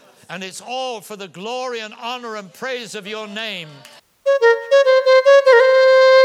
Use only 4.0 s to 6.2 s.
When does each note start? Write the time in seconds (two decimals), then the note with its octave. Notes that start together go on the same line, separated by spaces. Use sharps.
4.26 C#5
4.41 A#4
4.71 C#5
4.85 C5
5.05 C5
5.25 C#5
5.46 C5
5.53 A#4
5.60 C5